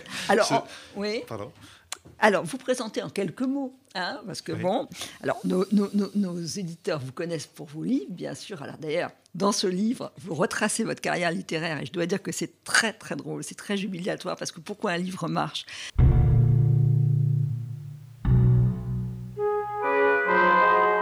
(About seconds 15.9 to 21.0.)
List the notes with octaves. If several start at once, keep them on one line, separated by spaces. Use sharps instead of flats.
A#2 D3
B1
G#4
C#3 B4 D6
G#2 F3 F#3 C5 B5
F#4 G#4 D#5